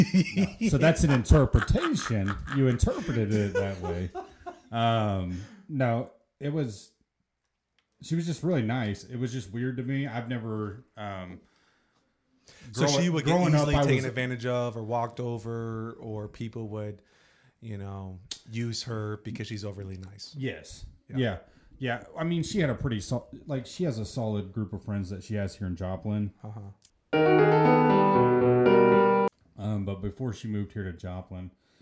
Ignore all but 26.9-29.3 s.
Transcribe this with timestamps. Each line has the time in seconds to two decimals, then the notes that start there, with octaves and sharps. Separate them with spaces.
27.13 D#3 A#4
27.26 F#4
27.38 D#3 G#4
27.52 A4
27.65 B3
27.90 G3
28.15 B2
28.41 B2
28.66 G3 A#4
28.92 G3